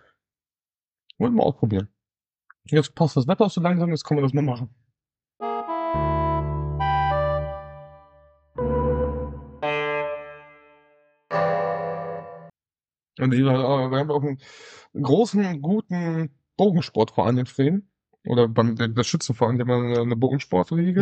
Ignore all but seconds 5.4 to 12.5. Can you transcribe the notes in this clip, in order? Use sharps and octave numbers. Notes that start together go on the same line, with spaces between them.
A#3 G#4
E4
D2
G5 B5
D5
D2 C3 A#3 B4
D3
E2 G2 C#3 C4 D4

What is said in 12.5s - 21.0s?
Und wir, äh, wir haben auch einen großen, guten Bogensportverein in Frieden. Oder beim der, der Schützenverein, der haben eine, Bogensportliga.